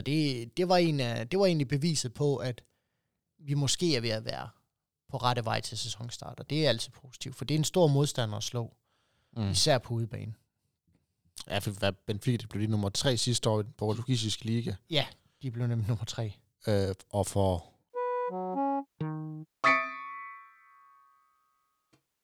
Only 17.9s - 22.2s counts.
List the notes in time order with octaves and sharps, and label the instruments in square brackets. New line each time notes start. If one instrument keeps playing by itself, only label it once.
[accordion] B4
F#3
C#4
[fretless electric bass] D#3
[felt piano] C#6 D#6 A6 B6 C#7 D7